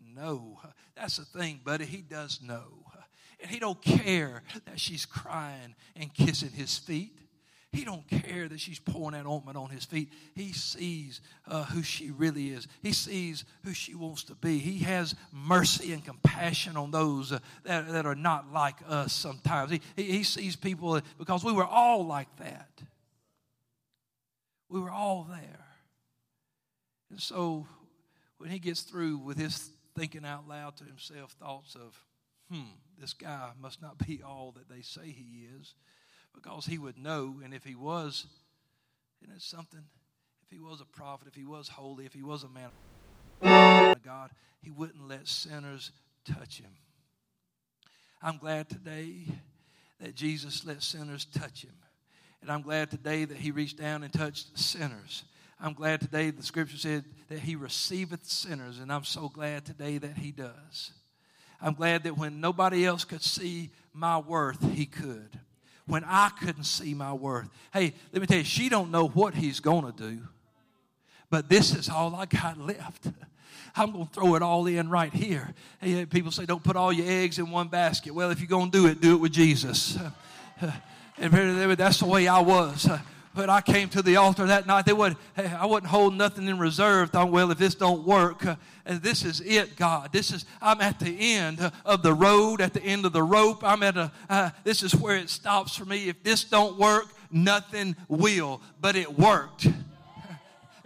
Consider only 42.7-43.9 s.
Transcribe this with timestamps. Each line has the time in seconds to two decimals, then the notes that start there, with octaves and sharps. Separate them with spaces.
43.44 F#3 A4 D5 A#5